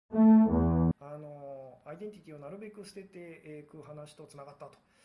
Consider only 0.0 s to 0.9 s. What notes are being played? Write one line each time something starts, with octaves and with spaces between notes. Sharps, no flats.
A3
E2